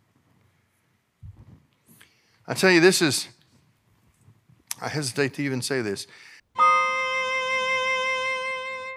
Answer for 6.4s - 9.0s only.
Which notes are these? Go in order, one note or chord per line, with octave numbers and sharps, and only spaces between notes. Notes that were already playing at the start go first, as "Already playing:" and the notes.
C5 A#5 D#6